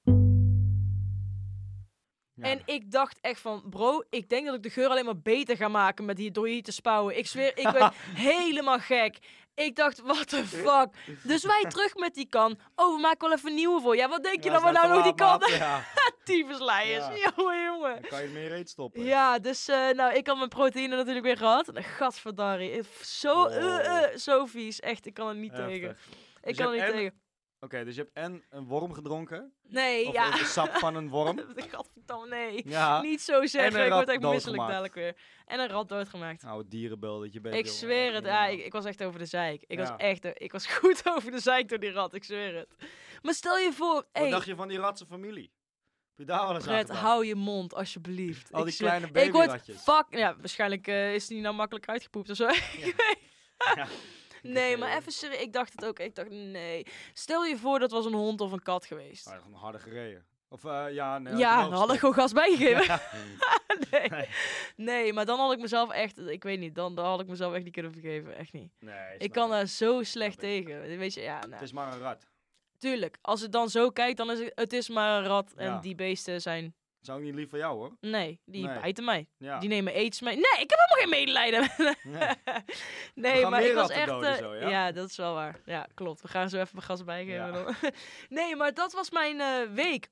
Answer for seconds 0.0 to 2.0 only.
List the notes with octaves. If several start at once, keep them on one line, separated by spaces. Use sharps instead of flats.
G1 G2 B3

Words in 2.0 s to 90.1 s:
Ja. En ik dacht echt van, bro, ik denk dat ik de geur alleen maar beter ga maken met hier, door hier te spouwen. Ik zweer, ik ben helemaal gek. Ik dacht, what the fuck. Dus wij terug met die kan. Oh, we maken wel even een nieuwe voor. Ja, wat denk je Ja, dat we nou nog die kan? Ja, Tyfusleiers. Ja. Jongen, jongen. dan kan je het meer reet stoppen. Ja, dus eh, nou, ik had mijn proteïne natuurlijk weer gehad. En gadverdarrie. eh, Zo, Oh. eh, eh, zo vies. Echt, ik kan er niet tegen. Heftig. Ik Dus kan er je niet en- tegen. Oké, dus je hebt en een worm gedronken. Nee, Of ja. een sap van een worm. Gadverdamme, nee. Ja. Niet zo zeggen. Ik word echt misselijk dadelijk weer. En een rat doodgemaakt. Nou, dierenbel dat je bent. Ik zweer het, ja, ik, ik was echt over de zeik. Ik Ja. was echt, ik was goed over de zeik door die rat, ik zweer het. Maar stel je voor, Wat hey, dacht je van die ratse familie? Heb je daar eens Fred, hou je mond, alsjeblieft. Al die kleine Ik word babyratjes. fuck, ja, waarschijnlijk eh, is die nou makkelijk uitgepoept of zo. Ja. Nee, maar even serieus, ik dacht het ook, ik dacht nee. Stel je voor dat was een hond of een kat geweest. Ah, gewoon harder gereden. Of eh, ja, nee. ja, dan had ik gewoon gas bijgegeven. Ja. nee. Nee. nee, maar dan had ik mezelf echt, ik weet niet, dan, dan had ik mezelf echt niet kunnen vergeven, echt niet. Nee, Ik kan daar zo slecht tegen. Weet je, ja, nou. Het is maar een rat. Tuurlijk, als het dan zo kijkt, dan is het, het is maar een rat. En Ja. die beesten zijn... Zou ik niet lief voor jou hoor. Nee, die Nee. bijten mij. Ja. Die nemen aids mee. Nee, ik heb helemaal geen medelijden. Nee. maar ik was echt... doden eh, zo, ja? ja? dat is wel waar. Ja, klopt. We gaan zo even gas bijgeven. Ja. dan. nee, maar dat was mijn eh, week.